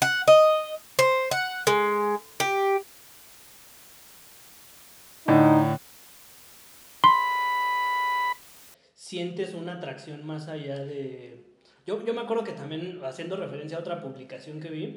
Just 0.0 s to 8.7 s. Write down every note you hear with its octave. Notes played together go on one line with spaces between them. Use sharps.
F#5
D#5
C5
F#5
G#3
G4
A2 D3 D#4
B5 C6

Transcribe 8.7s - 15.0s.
sientes una atracción más allá de. Yo, yo me acuerdo que también, haciendo referencia a otra publicación que vi.